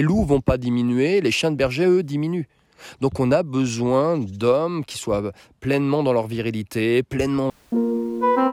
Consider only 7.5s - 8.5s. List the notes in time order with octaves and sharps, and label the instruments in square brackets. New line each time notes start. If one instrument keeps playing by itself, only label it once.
[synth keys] A#3 F4 A#4
[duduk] B4
C4